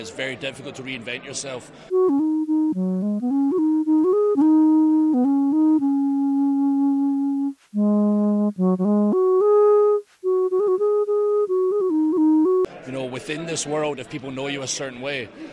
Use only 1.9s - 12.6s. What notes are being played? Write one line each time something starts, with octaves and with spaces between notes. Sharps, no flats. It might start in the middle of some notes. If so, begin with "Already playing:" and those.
F#4
C#4
D#4
D#4
F#3
G#3
B3
C#4
F#4
D#4
D#4
F#4
G#4
C#4
D#4
B3
C#4
D#4
C#4
G#3
F#3
F#3
G#3
F#4
G#4
F#4
F#4
G#4
F#4
G#4
G#4
F#4
G#4
F#4
D#4
F#4
D#4
F#4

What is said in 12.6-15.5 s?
you know, within this world if people know you a certain way.